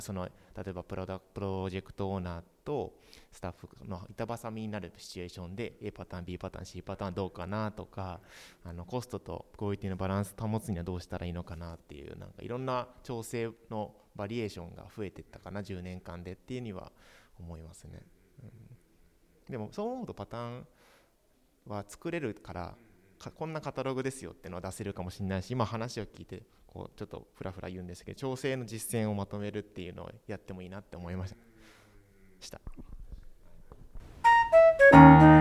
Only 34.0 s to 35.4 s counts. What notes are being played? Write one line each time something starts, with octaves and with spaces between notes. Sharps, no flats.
A#5
E5
C#5
D#2 C#4 A#5
D#4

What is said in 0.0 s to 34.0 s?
その例えばプロダプロジェクトオーナーと スタッフの板挟みになるシチュエーションで A パターン B パターン C パターンどうかなとか あのコストとクオリティのバランス保つにはどうしたらいいのかなっていうなんかいろんな調整のバリエーションが増えていったかな10年間でっていうには 思いますね、うん、でもそう思うとパターンは作れるからこんなカタログですよっていうのは出せるかもしれないし今話を聞いてこうちょっとふらふら言うんですけど調整の実践をまとめるっていうのをやってもいいなって思いました。した